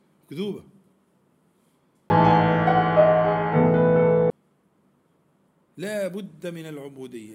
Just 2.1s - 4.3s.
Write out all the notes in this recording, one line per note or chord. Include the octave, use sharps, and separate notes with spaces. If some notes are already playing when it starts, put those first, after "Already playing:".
Already playing: A1 G#2 E3 G#5 A5
G#5
F#5
D#5
G#4
B1 A2 E3 B3 A4
B4
A4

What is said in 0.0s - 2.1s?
كذوبة.